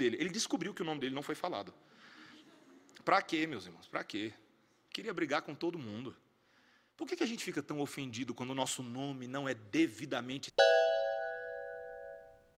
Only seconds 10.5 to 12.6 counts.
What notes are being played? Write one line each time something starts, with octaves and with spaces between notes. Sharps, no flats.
B4 C#5 E5 G5 F#6 G#6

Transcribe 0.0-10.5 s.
dele. Ele descobriu que o nome dele não foi falado. Para quê, meus irmãos? Para quê? Queria brigar com todo mundo. Por que, que a gente fica tão ofendido quando o nosso nome não é devidamente